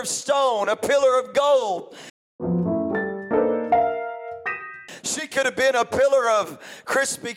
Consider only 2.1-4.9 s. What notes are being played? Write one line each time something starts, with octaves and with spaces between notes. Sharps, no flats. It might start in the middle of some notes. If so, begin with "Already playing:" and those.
F2 F3 F#3 B3
F#2 A3 E4
G3 A4 A6
A#3 D4 D#4 A4 B4 C5
A#4 E5 F5
D#6 G6 A#6 B6 D#7 E7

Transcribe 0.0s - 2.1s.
of stone, a pillar of gold.